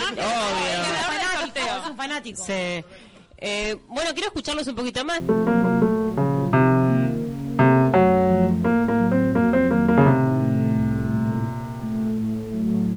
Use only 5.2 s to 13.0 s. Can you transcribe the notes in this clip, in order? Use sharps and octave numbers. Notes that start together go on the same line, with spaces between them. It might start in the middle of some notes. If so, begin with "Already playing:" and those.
Already playing: C3 F3
A3
F#3 A#3
A#3
A#2 A3
C#3 F3
C3 D#3
A#3
C#3
C3 A3
F#2 F#3
F3
A2 A#3
A#3
F#3
C4
F2 A#3
C4
D#3 A#3
A#3
C#3
A2 C3
A3
C2
A#2
A#2
A3
A2
F#3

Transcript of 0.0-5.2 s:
Obvio. Es un fanático, es un fanático. Sí. Eh, bueno, quiero escucharlos un poquito más.